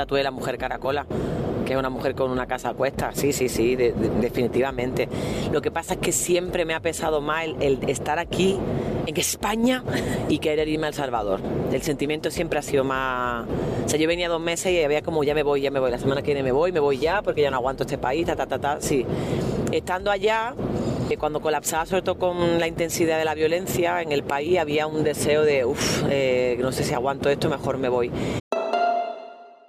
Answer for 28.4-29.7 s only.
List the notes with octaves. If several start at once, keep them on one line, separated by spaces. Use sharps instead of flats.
E5
F5